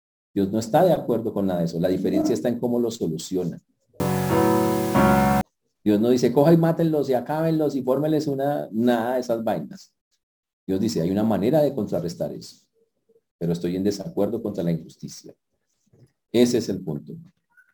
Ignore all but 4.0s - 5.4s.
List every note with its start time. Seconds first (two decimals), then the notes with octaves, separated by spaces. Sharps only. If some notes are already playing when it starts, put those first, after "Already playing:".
Already playing: F#2 C#3 F#3 B3 D4
4.30 A2 F#3 B3
4.94 C#2 B2 F#3 C#4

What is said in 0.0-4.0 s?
Dios no está de acuerdo con nada de eso. La diferencia está en cómo lo soluciona.